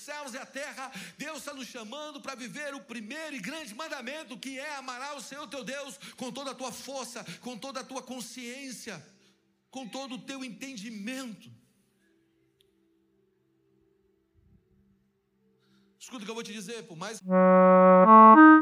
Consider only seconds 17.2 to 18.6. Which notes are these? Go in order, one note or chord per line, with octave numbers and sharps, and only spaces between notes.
F#3
A3
D#4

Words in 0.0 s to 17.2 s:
céus e a terra. Deus está nos chamando para viver o primeiro e grande mandamento, que é amar o Senhor teu Deus com toda a tua força, com toda a tua consciência, com todo o teu entendimento. Escuta o que eu vou te dizer, por mais